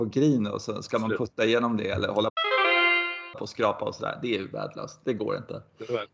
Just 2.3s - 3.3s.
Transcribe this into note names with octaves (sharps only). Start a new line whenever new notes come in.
E5
G#4
C5
G4
F4